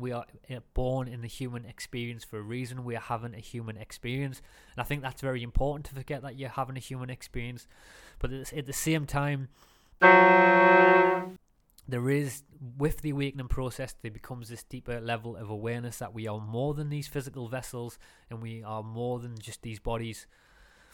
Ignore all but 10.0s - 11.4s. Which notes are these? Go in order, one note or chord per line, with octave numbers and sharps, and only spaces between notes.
F3 F#3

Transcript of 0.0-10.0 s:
We are uh, born in the human experience for a reason. We are having a human experience, and I think that's very important to forget that you're having a human experience. But at the same time,